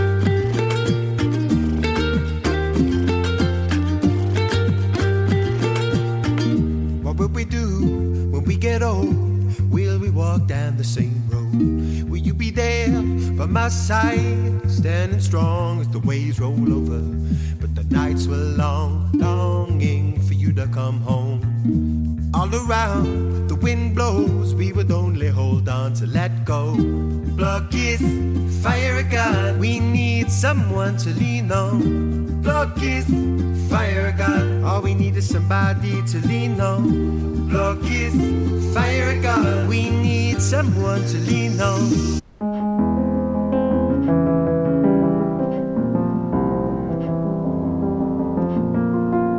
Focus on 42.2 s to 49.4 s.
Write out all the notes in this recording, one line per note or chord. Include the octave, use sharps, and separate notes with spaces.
G#3
G#3
E2
C4
C4
G#3
C4
E2
C#3
E3
E3
E3
C#3
G3
E3
G3
C4
C4
A#2
F3
A#2
C2
C4
C4
E3
E3
G3
F2
F2
G3
F2
F2
F3
A#2
A#3
F4
F4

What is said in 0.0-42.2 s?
Side, standing strong as the waves roll over. But the nights were long, longing for you to come home. All around, the wind blows, we would only hold on to let go. Blood kiss, fire a gun, we need someone to lean on. Blood kiss, fire a gun, all we need is somebody to lean on. Blood kiss, fire a gun, we need someone to lean on.